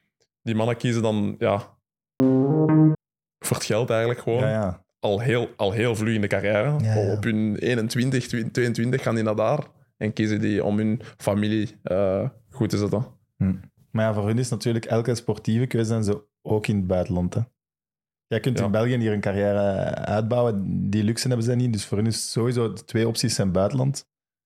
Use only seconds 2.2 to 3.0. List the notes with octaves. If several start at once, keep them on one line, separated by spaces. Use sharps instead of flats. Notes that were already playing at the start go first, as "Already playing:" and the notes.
Already playing: C3
C#3
D#3
D#3